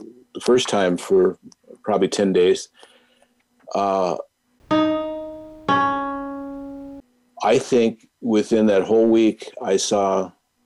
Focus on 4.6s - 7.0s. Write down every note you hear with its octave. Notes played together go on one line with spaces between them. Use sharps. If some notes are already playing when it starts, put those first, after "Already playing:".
D#4
C#4